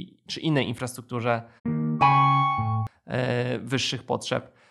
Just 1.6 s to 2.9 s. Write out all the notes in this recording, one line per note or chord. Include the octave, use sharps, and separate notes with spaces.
D#3 A#3
C#3 G5 G#5 B5 C#6
A2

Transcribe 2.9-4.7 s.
e, wyższych potrzeb.